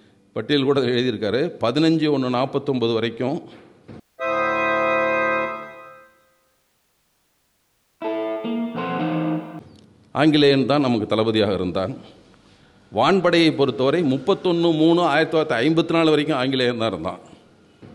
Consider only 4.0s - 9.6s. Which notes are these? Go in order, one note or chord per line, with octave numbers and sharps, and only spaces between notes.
D2 A2 C5 E5 D#6
E4 A4
A#3
B1 F2 B3 C4 A4 C6
E3 D#4 C5 F5